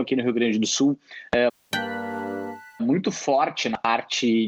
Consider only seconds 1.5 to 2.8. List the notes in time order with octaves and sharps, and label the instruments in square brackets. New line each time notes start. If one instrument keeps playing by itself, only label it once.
[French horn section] G2 [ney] A#3 [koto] G5 [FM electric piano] A5 F#6 B6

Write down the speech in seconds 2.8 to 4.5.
muito forte na parte